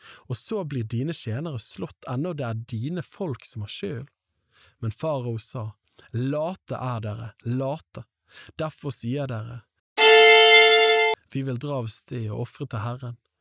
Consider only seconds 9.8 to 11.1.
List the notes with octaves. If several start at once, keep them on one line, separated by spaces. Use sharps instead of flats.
A4 F5